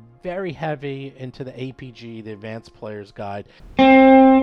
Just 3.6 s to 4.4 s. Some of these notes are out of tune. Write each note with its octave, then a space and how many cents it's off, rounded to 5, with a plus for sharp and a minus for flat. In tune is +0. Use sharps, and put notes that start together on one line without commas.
C4 +20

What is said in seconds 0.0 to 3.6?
very heavy into the APG, the Advanced Player's Guide.